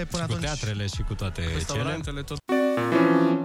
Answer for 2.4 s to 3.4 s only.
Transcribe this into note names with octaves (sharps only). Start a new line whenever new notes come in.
C4 F#4 D5
A#2
E3 F3 C#4